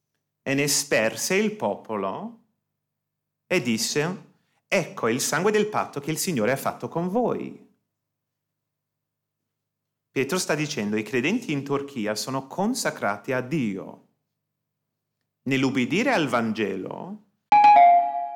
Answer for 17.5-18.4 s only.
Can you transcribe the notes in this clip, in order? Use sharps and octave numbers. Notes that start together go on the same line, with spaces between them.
G#5
G#5
F5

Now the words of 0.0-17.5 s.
e ne sperse il popolo e disse, ecco il sangue del patto che il Signore ha fatto con voi. Pietro sta dicendo, i credenti in Turchia sono consacrati a Dio nell'ubbidire al Vangelo